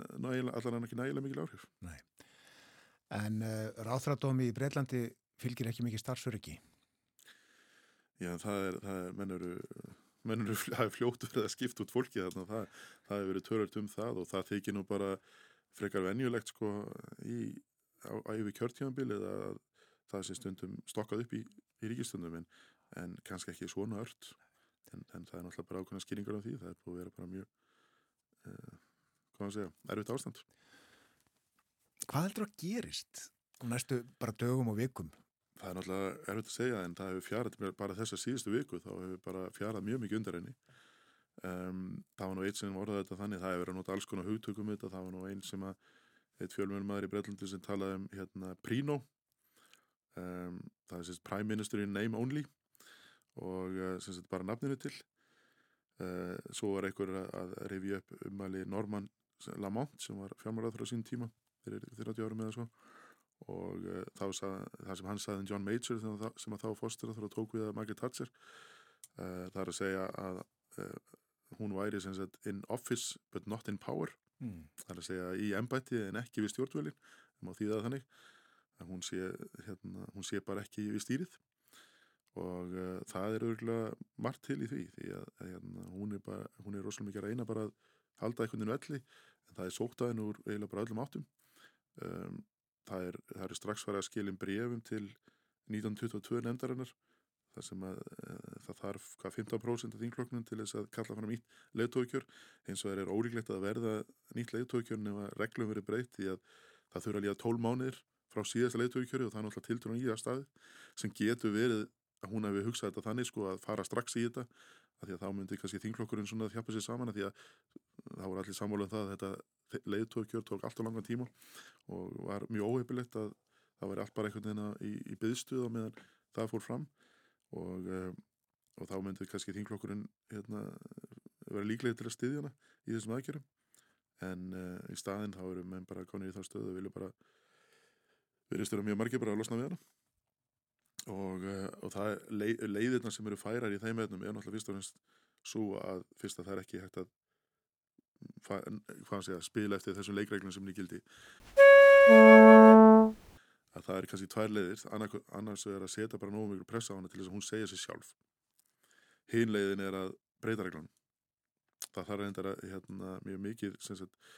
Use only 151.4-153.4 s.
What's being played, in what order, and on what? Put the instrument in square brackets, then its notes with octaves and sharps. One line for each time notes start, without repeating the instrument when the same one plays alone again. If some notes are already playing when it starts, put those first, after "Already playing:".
[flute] C#5
[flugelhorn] A3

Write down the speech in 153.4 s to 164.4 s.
að það er kannski tvær leiðir. Annar, annars er að setja bara nógu miklu pressa á hana til þess að hún segja sér sjálf. Hinn leiðin er að breyta reglan það þarf reyndar að hérna, mjög mikið sagt,